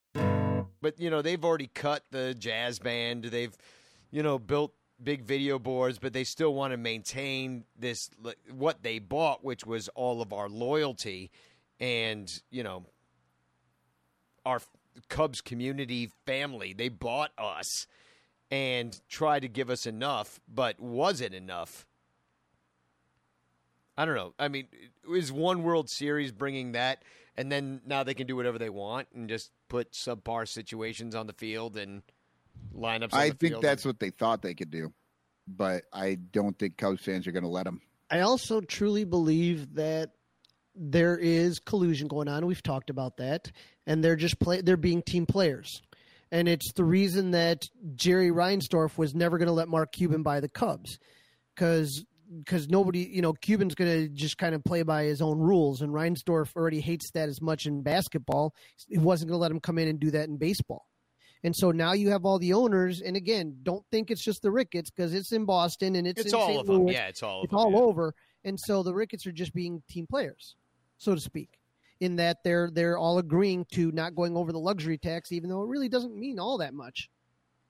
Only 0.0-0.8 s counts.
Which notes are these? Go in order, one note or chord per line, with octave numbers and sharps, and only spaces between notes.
G2 B2 D3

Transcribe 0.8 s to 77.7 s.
But you know they've already cut the jazz band. They've you know built big video boards, but they still want to maintain this what they bought, which was all of our loyalty and you know our Cubs community family. They bought us and tried to give us enough, but was it enough? I don't know. I mean, is one World Series bringing that, and then now they can do whatever they want and just put subpar situations on the field and lineups. I think that's what they thought they could do, but I don't think Cubs fans are going to let them. I also truly believe that there is collusion going on. We've talked about that, and they're just play. They're being team players, and it's the reason that Jerry Reinsdorf was never going to let Mark Cuban buy the Cubs because because nobody, you know, Cuban's going to just kind of play by his own rules, and Reinsdorf already hates that as much in basketball. He wasn't going to let him come in and do that in baseball. And so now you have all the owners, and again, don't think it's just the Ricketts because it's in Boston and it's, it's in all St. of them. Louis. Yeah, it's all. It's them, all yeah. over, and so the Ricketts are just being team players, so to speak, in that they're they're all agreeing to not going over the luxury tax, even though it really doesn't mean all that much.